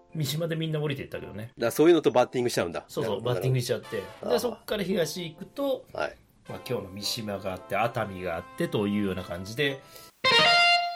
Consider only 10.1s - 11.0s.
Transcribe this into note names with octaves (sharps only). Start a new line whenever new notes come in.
C5
A#4
D#5
F5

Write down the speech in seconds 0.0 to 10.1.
三島でみんな降りていったけどねらそういうのとバッティングしちゃうんだ。そうそうバッティングしちゃってでそこから東行くと、グ。はい。まあ、今日の三島があって熱海があってというような感じで